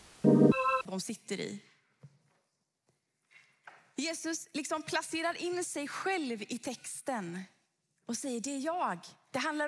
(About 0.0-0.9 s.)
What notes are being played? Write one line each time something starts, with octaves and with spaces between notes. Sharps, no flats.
D3 G3 G#3 A#3 B3 D#4
C5 E6